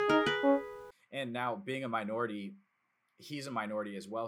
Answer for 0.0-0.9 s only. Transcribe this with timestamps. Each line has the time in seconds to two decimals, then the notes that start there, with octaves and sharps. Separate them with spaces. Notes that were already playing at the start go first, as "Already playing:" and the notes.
Already playing: G#4
0.09 D#4 A#4
0.26 B4
0.44 C#4